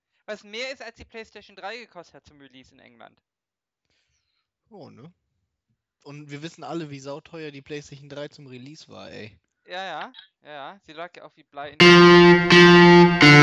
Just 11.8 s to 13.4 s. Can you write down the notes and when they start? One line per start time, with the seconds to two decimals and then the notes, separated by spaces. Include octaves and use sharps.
11.81 F3
12.52 F3
13.22 D3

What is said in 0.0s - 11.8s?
Was mehr ist, als die PlayStation 3 gekostet hat zum Release in England. Oh, ne? Und wir wissen alle, wie sauteuer die PlayStation 3 zum Release war, ey. Ja, ja, ja, ja. Sie lag ja auch wie Blei in